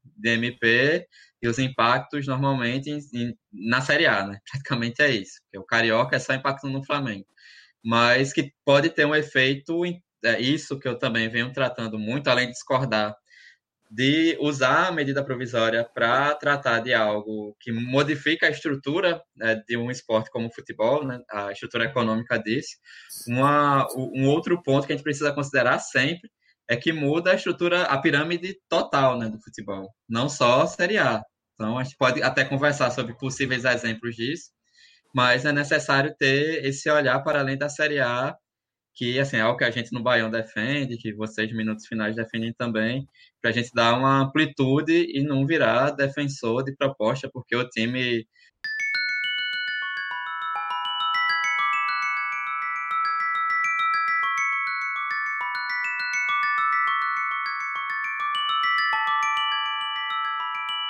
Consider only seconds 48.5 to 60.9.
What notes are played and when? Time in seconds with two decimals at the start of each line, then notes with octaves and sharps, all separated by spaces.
48.64 A6
48.80 C#7
48.95 F#6
49.09 C#7
49.24 F#7
49.38 F#6
49.53 F#6
49.68 A6
49.82 C#6
49.97 G#6
50.11 B5
50.26 E6
50.42 E6
50.56 G#5
50.70 B5
50.85 F#7
51.00 E6
51.14 B6
51.29 G#6
51.44 C#7
51.59 D6
51.73 E7
51.89 F#6
52.02 C#7
52.17 G#6
52.32 D7
52.47 E6
52.62 B6
52.76 D7
52.91 E6
53.05 G#6
53.20 B6
53.35 E6
53.50 B6
53.64 D7
53.79 E6
53.94 G#6
54.08 B6
54.23 C#6
54.38 C#7
54.53 C#6
54.67 F#6
54.82 C#7
54.96 D6
55.11 A6
55.26 C#7
55.41 B5
55.55 F#6
55.70 B6
55.84 E7
56.00 F#6
56.13 C#7
56.29 D6
56.43 A6
56.58 E6
56.73 B6
56.88 C#6
57.02 F#6
57.17 C#7
57.31 C#6
57.46 G#6
57.60 C#7
57.76 C#6
57.90 A6
58.04 D7
58.20 D6
58.35 F#7
58.49 E6
58.63 B6
58.78 A6
58.93 A5
59.07 D6
59.23 D7
59.37 F#7
59.52 G#6
59.66 D7
59.81 F#7
59.96 B6
60.10 E6
60.25 G#6
60.40 B5
60.55 D7
60.69 F#7